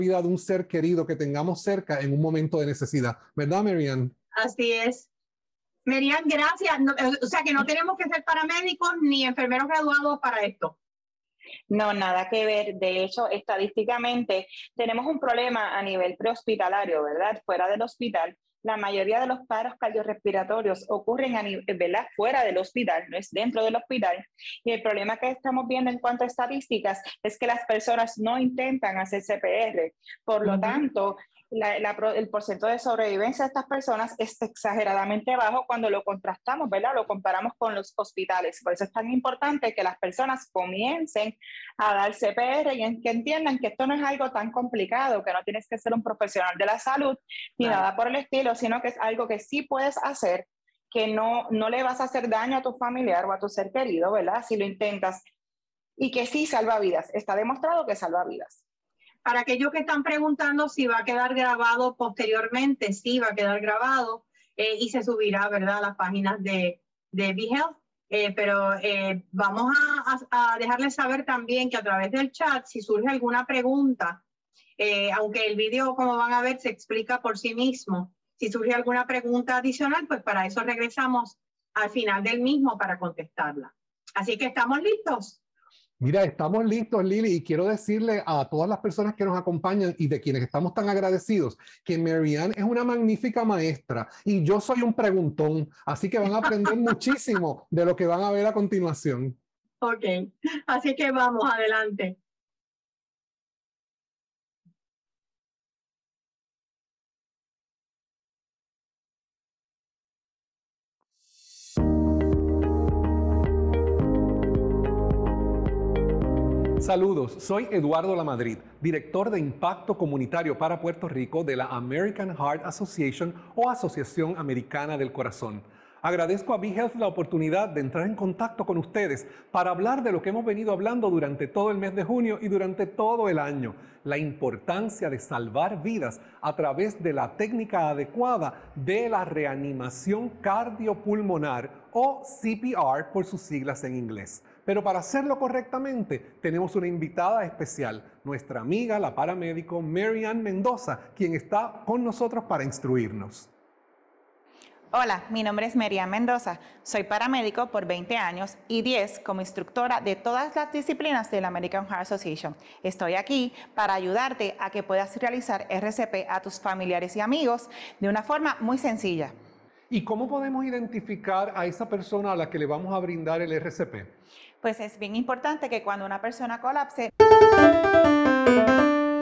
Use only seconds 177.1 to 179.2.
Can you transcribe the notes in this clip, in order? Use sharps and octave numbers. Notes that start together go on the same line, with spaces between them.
A4
A4
A4
G4
D4
E4
E4
G4
E4
D4
C4
B3
A3
C4
D4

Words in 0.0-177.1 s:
vida de un ser querido que tengamos cerca en un momento de necesidad. ¿Verdad, Marian? Así es. Marian, gracias. Eh, o sea que no tenemos que ser paramédicos ni enfermeros graduados para esto. No, nada que ver. De hecho, estadísticamente tenemos un problema a nivel prehospitalario, ¿verdad? Fuera del hospital, la mayoría de los paros cardiorrespiratorios ocurren a nivel, fuera del hospital, no es dentro del hospital. Y el problema que estamos viendo en cuanto a estadísticas es que las personas no intentan hacer CPR. Por lo tanto, el porcentaje de sobrevivencia de estas personas es exageradamente bajo cuando lo contrastamos, ¿verdad? Lo comparamos con los hospitales. Por eso es tan importante que las personas comiencen a dar CPR y que entiendan que esto no es algo tan complicado, que no tienes que ser un profesional de la salud ni nada por el estilo, sino que es algo que sí puedes hacer, que no, no le vas a hacer daño a tu familiar o a tu ser querido, ¿verdad? Si lo intentas y que sí salva vidas. Está demostrado que salva vidas. Para aquellos que están preguntando si va a quedar grabado posteriormente, sí va a quedar grabado eh, y se subirá, ¿verdad?, a las páginas de, de BeHealth. Eh, pero eh, vamos a, dejarles saber también que a través del chat, si surge alguna pregunta, aunque el video, como van a ver, se explica por sí mismo, si surge alguna pregunta adicional, pues para eso regresamos al final del mismo para contestarla. Así que estamos listos. Mira, estamos listos, Lili, y quiero decirle a todas las personas que nos acompañan y de quienes estamos tan agradecidos que Marianne es una magnífica maestra y yo soy un preguntón, así que van a aprender muchísimo de lo que van a ver a continuación. Ok, así que vamos adelante. Saludos, soy Eduardo Lamadrid, director de Impacto Comunitario para Puerto Rico de la American Heart Association o Asociación Americana del Corazón. Agradezco a BeHealth la oportunidad de entrar en contacto con ustedes para hablar de lo que hemos venido hablando durante todo el mes de junio y durante todo el año, la importancia de salvar vidas a través de la técnica adecuada de la reanimación cardiopulmonar o CPR por sus siglas en inglés. Pero para hacerlo correctamente, tenemos una invitada especial, nuestra amiga, la paramédico Marianne Mendoza, quien está con nosotros para instruirnos. Hola, mi nombre es María Mendoza. Soy paramédico por 20 años y 10 como instructora de todas las disciplinas de la American Heart Association. Estoy aquí para ayudarte a que puedas realizar RCP a tus familiares y amigos de una forma muy sencilla. ¿Y cómo podemos identificar a esa persona a la que le vamos a brindar el RCP? Pues es bien importante que cuando una persona colapse